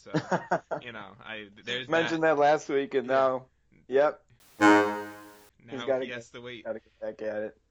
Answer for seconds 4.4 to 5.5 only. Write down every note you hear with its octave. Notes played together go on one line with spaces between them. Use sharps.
G#2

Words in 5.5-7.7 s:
Now gotta he get- has to wait. gotta get back at it.